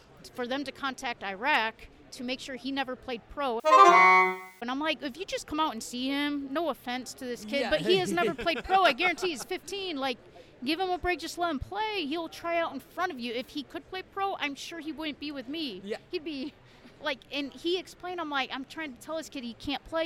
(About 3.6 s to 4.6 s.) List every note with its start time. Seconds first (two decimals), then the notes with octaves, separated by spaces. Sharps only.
3.65 D#4
3.71 C5
3.78 G4
3.84 F4
3.90 F#3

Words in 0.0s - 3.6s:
for them to contact Iraq to make sure he never played pro.